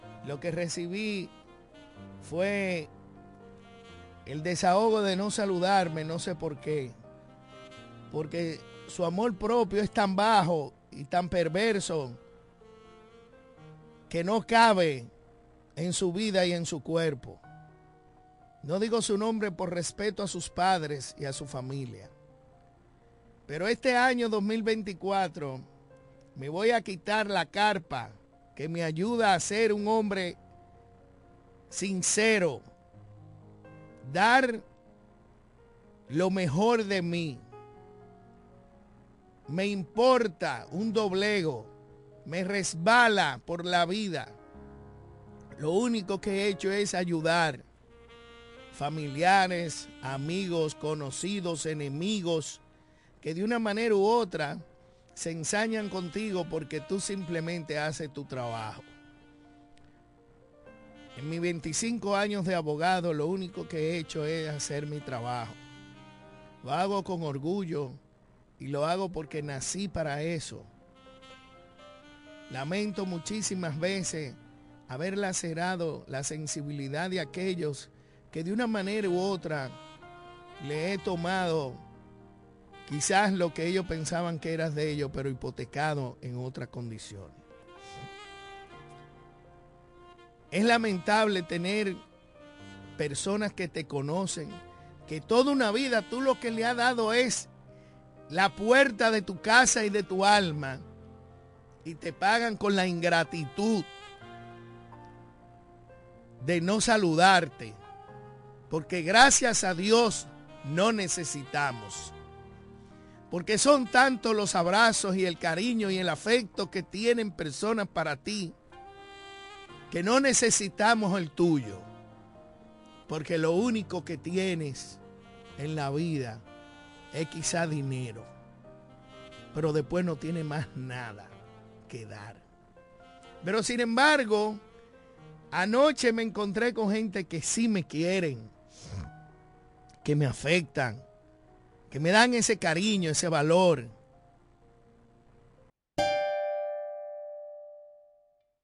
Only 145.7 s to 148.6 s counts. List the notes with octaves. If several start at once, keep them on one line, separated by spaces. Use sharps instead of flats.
D5 F5 G5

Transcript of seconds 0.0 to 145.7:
lo que recibí fue el desahogo de no saludarme, no sé por qué. Porque su amor propio es tan bajo y tan perverso que no cabe en su vida y en su cuerpo. No digo su nombre por respeto a sus padres y a su familia. Pero este año 2024 me voy a quitar la carpa que me ayuda a ser un hombre sincero, dar lo mejor de mí. Me importa un doblego, me resbala por la vida. Lo único que he hecho es ayudar familiares, amigos, conocidos, enemigos, que de una manera u otra se ensañan contigo porque tú simplemente haces tu trabajo. En mis 25 años de abogado lo único que he hecho es hacer mi trabajo. Lo hago con orgullo y lo hago porque nací para eso. Lamento muchísimas veces haber lacerado la sensibilidad de aquellos que de una manera u otra le he tomado quizás lo que ellos pensaban que era de ellos, pero hipotecado en otra condición. Es lamentable tener personas que te conocen, que toda una vida tú lo que le has dado es la puerta de tu casa y de tu alma y te pagan con la ingratitud de no saludarte, porque gracias a Dios no necesitamos. Porque son tantos los abrazos y el cariño y el afecto que tienen personas para ti, que no necesitamos el tuyo. Porque lo único que tienes en la vida es quizá dinero. Pero después no tiene más nada que dar. Pero sin embargo, anoche me encontré con gente que sí me quieren, que me afectan, que me dan ese cariño, ese valor.